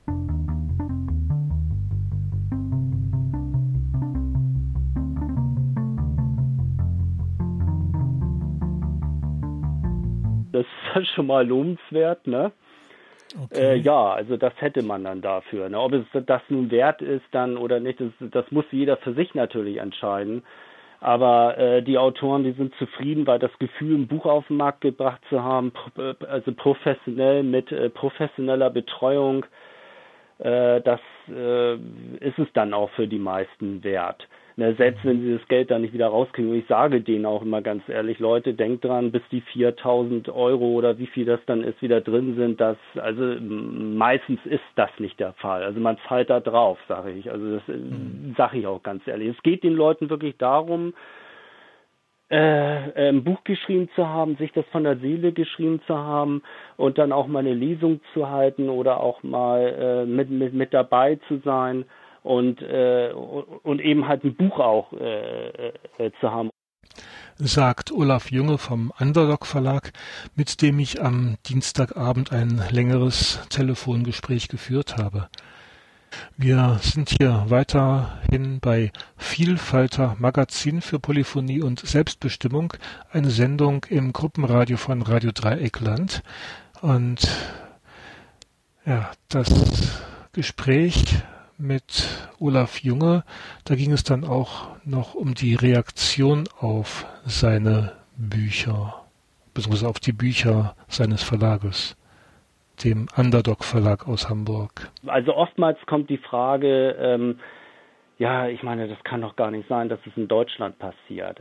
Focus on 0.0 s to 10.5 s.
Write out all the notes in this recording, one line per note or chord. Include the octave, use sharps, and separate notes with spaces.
F1 D4
D#2
D#2
F1
D4
F1 C4
D#2
D3
D#2
G1
G1
G1
G1
G1 C4
C3
G1
C3
C2 D4
C3
C2
C3
D4
C2 C4
C3
C2
C2
D2 C4
D2
D4
C4
C3 A#3
C3
C3 A3
D2
C3 A3
C3
F1
F2
F1
F1
F1 F3
F2
D#3
F1
D#3
C3
D2 F3
D2
D2 F3
D2
D2
D2
D3
D2
A#1 F3
A#1
A2